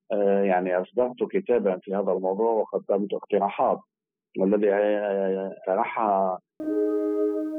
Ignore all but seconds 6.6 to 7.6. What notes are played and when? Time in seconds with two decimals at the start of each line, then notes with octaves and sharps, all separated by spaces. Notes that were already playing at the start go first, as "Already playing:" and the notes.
Already playing: D#4
6.69 G#4
6.85 G#4